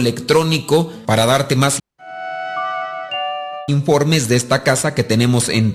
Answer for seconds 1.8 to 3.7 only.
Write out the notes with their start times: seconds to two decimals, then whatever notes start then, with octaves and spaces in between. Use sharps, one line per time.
2.04 E5 F#5
2.57 D6
3.11 D5 F#5 F7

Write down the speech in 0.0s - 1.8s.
electrónico para darte más